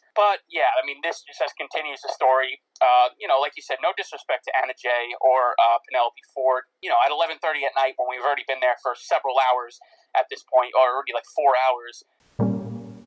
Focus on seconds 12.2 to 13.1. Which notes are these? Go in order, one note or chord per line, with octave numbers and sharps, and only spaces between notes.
A#2 G3 A#3 C#4